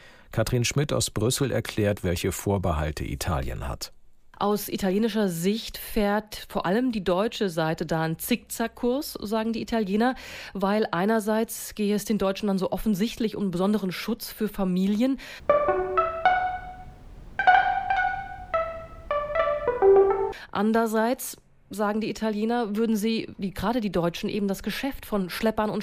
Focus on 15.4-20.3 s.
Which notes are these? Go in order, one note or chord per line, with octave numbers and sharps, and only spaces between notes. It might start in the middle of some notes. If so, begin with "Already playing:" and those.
D5
F#4
E5
F#5
G5
F#5
G5
G5
F#5
E5
D5
E5
D5
B4
G4
G4
A4